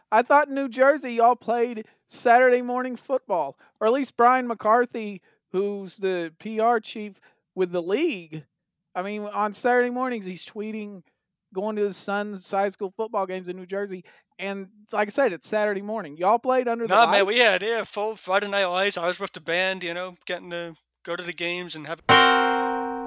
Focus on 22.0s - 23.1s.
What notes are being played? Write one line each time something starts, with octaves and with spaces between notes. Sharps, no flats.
C4 F#4 A#4 C5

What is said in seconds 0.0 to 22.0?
I thought in New Jersey y'all played Saturday morning football, or at least Brian McCarthy, who's the PR chief with the league. I mean, on Saturday mornings he's tweeting going to his son's high school football games in New Jersey. And like I said, it's Saturday morning. Y'all played under the No, lights? man, we had yeah full Friday night lights. I was with the band, you know, getting to go to the games and have